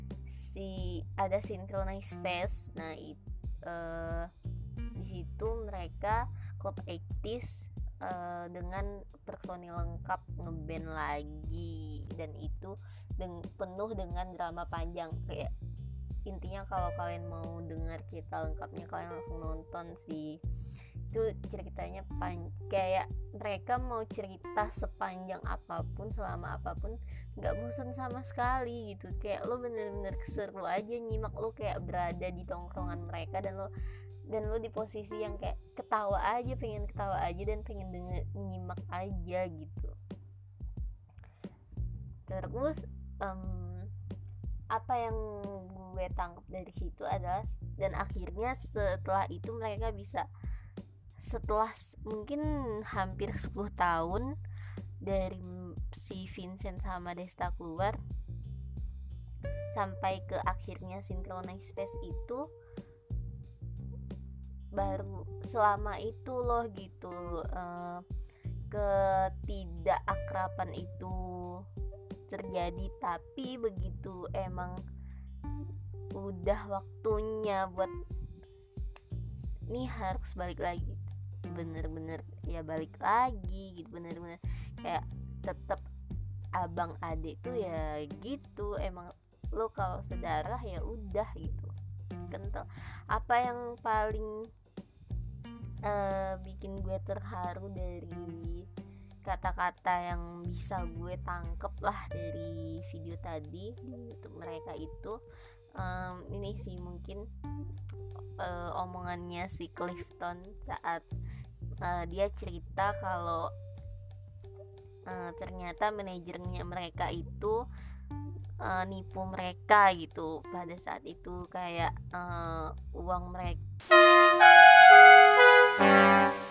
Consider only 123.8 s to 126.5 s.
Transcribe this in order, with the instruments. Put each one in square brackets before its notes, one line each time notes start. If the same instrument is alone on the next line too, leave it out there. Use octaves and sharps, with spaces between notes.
[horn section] F4 [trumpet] D#5
[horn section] F5 F#5 [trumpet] G#5
[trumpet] G#4
[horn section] B4
[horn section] G2 G3 [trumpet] C#4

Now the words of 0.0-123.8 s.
si ada synchronized face. Nah itu uh, di situ mereka klub ektis uh, dengan personil lengkap ngeband lagi. Dan itu deng penuh dengan drama panjang. Kayak intinya kalau kalian mau dengar cerita lengkapnya kalian langsung nonton sih itu ceritanya pan kayak mereka mau cerita sepanjang apa pun selama apa pun nggak bosan sama sekali gitu. Kayak lo bener-bener seru aja nyimak lo kayak berada di tongkrongan mereka dan lo dan lo di posisi yang kayak ketawa aja pengen ketawa aja dan pengen denger nyimak aja gitu. Terus um, apa yang gue tangkap dari situ adalah dan akhirnya setelah itu mereka bisa setelah mungkin hampir 10 tahun dari si Vincent sama Desta keluar sampai ke akhirnya Synchronize Space itu baru selama itu loh gitu uh, ketidakakraban itu terjadi. Tapi begitu emang udah waktunya buat nih harus balik lagi bener-bener ya balik lagi gitu bener-bener kayak tetap abang adik tuh ya gitu emang lo kalau sedarah ya udah gitu. Kental. Apa yang paling uh, bikin gue terharu dari kata-kata yang bisa gue tangkep lah dari video tadi untuk mereka itu um, ini sih mungkin uh, omongannya si Clifton saat uh, dia cerita kalau uh, ternyata manajernya mereka itu uh, nipu mereka gitu. Pada saat itu kayak uh, uang mereka